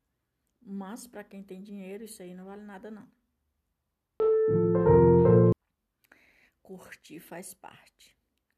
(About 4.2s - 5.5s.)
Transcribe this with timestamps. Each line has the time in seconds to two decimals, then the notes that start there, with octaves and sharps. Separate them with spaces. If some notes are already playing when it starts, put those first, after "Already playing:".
Already playing: A4
4.48 A2 F3
4.75 C5
4.86 F2 C3 F3 A#4
5.25 A#2 F3 A4 C5